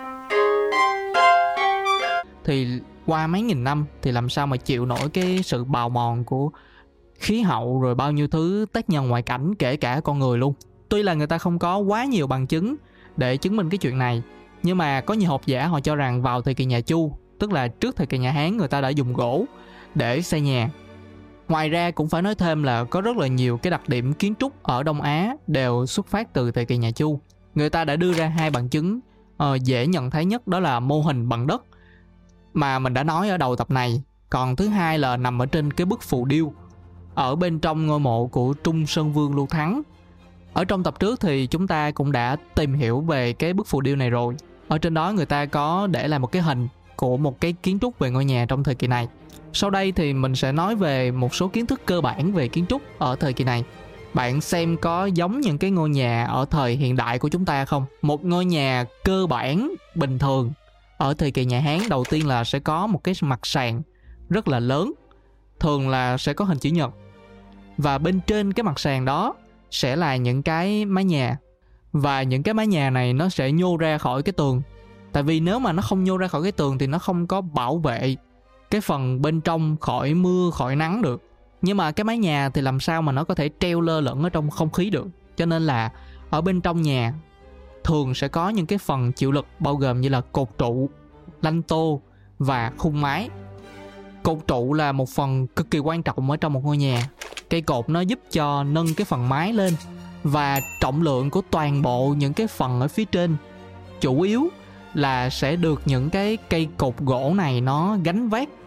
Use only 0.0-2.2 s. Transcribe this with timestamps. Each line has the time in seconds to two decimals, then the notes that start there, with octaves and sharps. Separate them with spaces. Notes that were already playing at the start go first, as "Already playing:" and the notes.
Already playing: C4
0.30 D#4 G#4 C#5 C6
0.72 G4 C6
1.14 C5 F5 G#5 C6
1.56 G4 C#6
1.85 D6
1.99 C5 F5 G#5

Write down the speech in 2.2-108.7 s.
thì qua mấy nghìn năm thì làm sao mà chịu nổi cái sự bào mòn của khí hậu rồi bao nhiêu thứ tác nhân ngoại cảnh kể cả con người luôn. Tuy là người ta không có quá nhiều bằng chứng để chứng minh cái chuyện này, nhưng mà có nhiều học giả họ cho rằng vào thời kỳ nhà chu, tức là trước thời kỳ nhà hán, người ta đã dùng gỗ để xây nhà. Ngoài ra cũng phải nói thêm là có rất là nhiều cái đặc điểm kiến trúc ở đông á đều xuất phát từ thời kỳ nhà chu người ta đã đưa ra hai bằng chứng uh, dễ nhận thấy nhất đó là mô hình bằng đất mà mình đã nói ở đầu tập này. Còn thứ hai là nằm ở trên cái bức phù điêu ở bên trong ngôi mộ của trung sơn vương lưu thắng. Ở trong tập trước thì chúng ta cũng đã tìm hiểu về cái bức phù điêu này rồi. Ở trên đó người ta có để lại một cái hình của một cái kiến trúc về ngôi nhà trong thời kỳ này. Sau đây thì mình sẽ nói về một số kiến thức cơ bản về kiến trúc ở thời kỳ này bạn xem có giống những cái ngôi nhà ở thời hiện đại của chúng ta không? Một ngôi nhà cơ bản, bình thường. Ở thời kỳ nhà hán, đầu tiên là sẽ có một cái mặt sàn rất là lớn, thường là sẽ có hình chữ nhật. Và bên trên cái mặt sàn đó sẽ là những cái mái nhà. Và những cái mái nhà này nó sẽ nhô ra khỏi cái tường. Tại vì nếu mà nó không nhô ra khỏi cái tường thì nó không có bảo vệ cái phần bên trong khỏi mưa, khỏi nắng được nhưng mà cái mái nhà thì làm sao mà nó có thể treo lơ lửng ở trong không khí được? Cho nên là ở bên trong nhà thường sẽ có những cái phần chịu lực bao gồm như là cột trụ, lanh tô và khung mái cột trụ là một phần cực kỳ quan trọng ở trong một ngôi nhà. Cây cột nó giúp cho nâng cái phần mái lên và trọng lượng của toàn bộ những cái phần ở phía trên. Chủ yếu là sẽ được những cái cây cột gỗ này nó gánh vác.